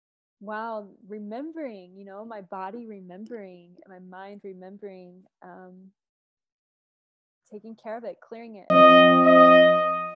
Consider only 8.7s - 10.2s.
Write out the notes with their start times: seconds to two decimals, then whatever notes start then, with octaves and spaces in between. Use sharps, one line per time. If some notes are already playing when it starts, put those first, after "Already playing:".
Already playing: F3 C4 D#5
9.25 D#5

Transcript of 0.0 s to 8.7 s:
wow, remembering, you know, my body remembering, my mind remembering um taking care of it, clearing it.